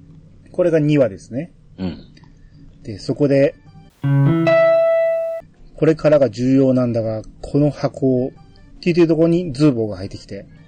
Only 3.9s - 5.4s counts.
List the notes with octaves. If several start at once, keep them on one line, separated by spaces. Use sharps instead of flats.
C#3
E3
E5